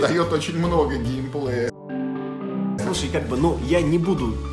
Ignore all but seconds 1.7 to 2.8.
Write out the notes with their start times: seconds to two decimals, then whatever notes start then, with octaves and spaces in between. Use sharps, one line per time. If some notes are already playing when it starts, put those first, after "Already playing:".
Already playing: D3 G3
1.89 C4
2.15 G4
2.40 C3 E3 G3